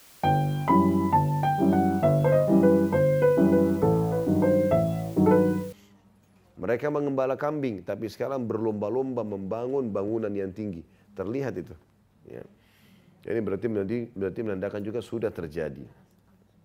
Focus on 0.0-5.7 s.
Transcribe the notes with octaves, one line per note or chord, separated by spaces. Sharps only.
G1 G5
F#2 E3 G3 B5
G1 A5
G5
F#2 E3 G3
F#5
G1 E5
C5
D#5
F#2 E3 G3
B4
G1 C5
B4
F#2 E3 G3
B4
A1 A4
B4
G2 D#3 F#3
C5
A1 E5
G2 D#3 F#3
A4
B4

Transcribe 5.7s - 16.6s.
Mereka mengembala kambing, tapi sekarang berlomba-lomba membangun bangunan yang tinggi. Terlihat itu. Ya. Ini berarti, berarti menandakan juga sudah terjadi.